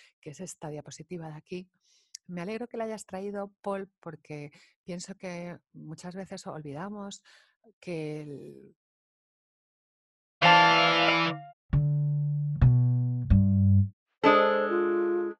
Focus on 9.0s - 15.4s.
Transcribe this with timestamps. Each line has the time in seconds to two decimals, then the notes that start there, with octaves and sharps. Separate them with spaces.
10.43 E3 C5 D5 F5 A5
11.73 D3
12.61 B2
13.30 G2
14.24 G#3 D4 A4 C5
14.69 F4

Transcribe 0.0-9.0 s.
que es esta diapositiva de aquí. Me alegro que la hayas traído, Paul, porque pienso que muchas veces olvidamos que el,